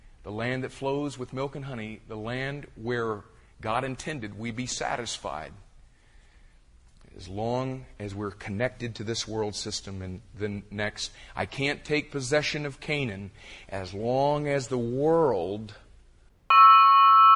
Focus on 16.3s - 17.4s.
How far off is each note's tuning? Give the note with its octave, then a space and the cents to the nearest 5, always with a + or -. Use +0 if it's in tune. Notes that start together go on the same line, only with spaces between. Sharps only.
C#6 -15 E6 +0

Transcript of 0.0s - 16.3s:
the land that flows with milk and honey, the land where God intended we be satisfied as long as we're connected to this world system. And then next, I can't take possession of Canaan as long as the world